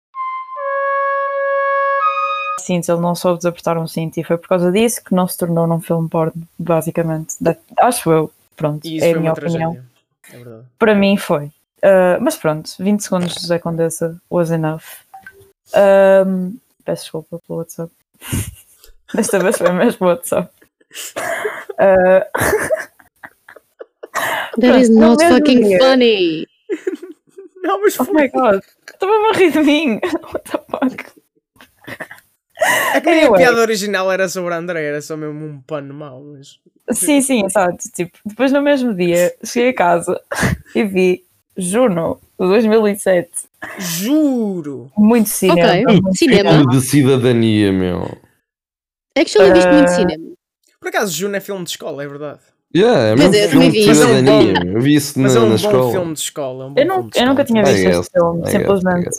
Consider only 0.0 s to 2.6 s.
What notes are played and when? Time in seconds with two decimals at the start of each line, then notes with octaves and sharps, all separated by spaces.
0.16 C6
0.59 C#5
1.29 C#5
2.01 D#6